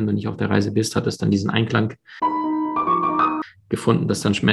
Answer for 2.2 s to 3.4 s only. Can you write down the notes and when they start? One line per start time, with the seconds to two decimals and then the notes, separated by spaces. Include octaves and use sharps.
2.22 D#4 B5
2.44 D#4
2.65 D#4
2.76 D6
2.87 F3 C#6
3.03 D6
3.09 D#4
3.19 D#6